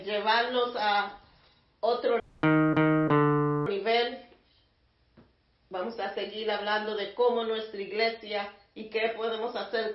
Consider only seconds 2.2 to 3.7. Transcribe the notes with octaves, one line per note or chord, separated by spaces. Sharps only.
D#3
D#3
D3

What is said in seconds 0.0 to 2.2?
llevarlos a otro